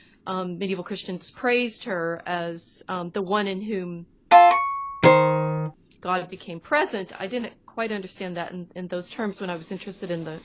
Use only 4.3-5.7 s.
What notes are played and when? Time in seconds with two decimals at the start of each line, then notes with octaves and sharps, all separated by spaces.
4.31 F4 A4
4.51 C#6
5.03 D#3 C5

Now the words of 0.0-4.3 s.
um, medieval Christians praised her as um, the one in whom